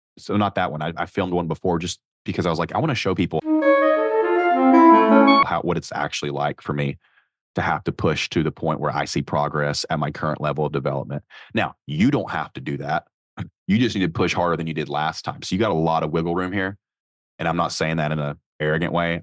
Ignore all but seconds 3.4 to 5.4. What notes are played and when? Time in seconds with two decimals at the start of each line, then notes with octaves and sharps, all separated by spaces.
3.44 D#4
3.62 C#5
3.82 D#5
3.97 A4
4.09 A4
4.22 F4
4.37 F5
4.54 C4
4.73 E4
4.92 A3
5.11 C#4
5.27 C#6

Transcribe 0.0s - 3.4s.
So not that one. I, I filmed one before just because I was like, I want to show people